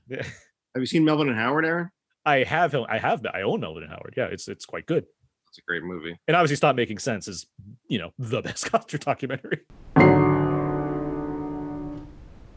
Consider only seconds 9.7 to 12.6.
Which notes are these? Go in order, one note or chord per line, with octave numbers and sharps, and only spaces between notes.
G#1 D3 F#3 C7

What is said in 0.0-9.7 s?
Have you seen Melvin and Howard, Aaron? I have. I have. I own Melvin and Howard. Yeah, it's it's quite good. It's a great movie. And obviously, Stop Making Sense is you know the best concert documentary.